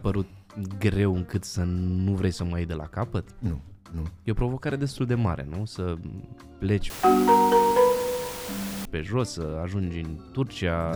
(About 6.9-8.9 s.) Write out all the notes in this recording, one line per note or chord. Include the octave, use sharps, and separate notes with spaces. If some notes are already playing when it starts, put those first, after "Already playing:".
G3 B3 D4 F#4 F#5
A#4 A#5
A#4 A#5
B4 B5
G3 C#4